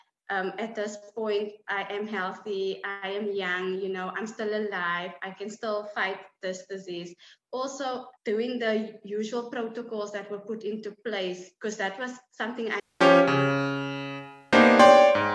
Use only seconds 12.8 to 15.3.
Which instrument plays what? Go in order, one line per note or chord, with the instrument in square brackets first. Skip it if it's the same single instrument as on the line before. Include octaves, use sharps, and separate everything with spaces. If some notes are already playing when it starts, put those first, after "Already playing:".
[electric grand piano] F3 C#4 G4 C#5
C#3
A#3 B3 D4 D#4 G4 C5
C#5 D5 G5 C6
G#2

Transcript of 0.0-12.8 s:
um, at this point, I am healthy, I am young, you know, I'm still alive, I can still fight this disease also doing the usual protocols that were put into place because that was something I